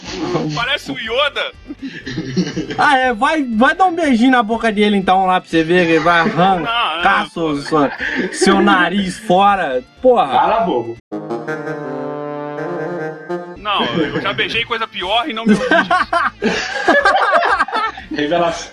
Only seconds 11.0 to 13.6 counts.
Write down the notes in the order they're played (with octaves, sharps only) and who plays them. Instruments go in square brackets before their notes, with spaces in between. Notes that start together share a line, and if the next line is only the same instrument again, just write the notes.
[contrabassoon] G#2 [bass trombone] D#3
[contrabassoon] A#2
[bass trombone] D3 [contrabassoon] D#3
[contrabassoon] D#3
C3
D#3
F3
D#3
F3
D#3
F3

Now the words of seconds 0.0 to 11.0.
Parece o Yoda. Ah, é, vai, vai dar um beijinho na boca dele então lá pra você ver que ele vai arrancar Não, seu, seu, seu nariz fora. Porra. Cala a boca.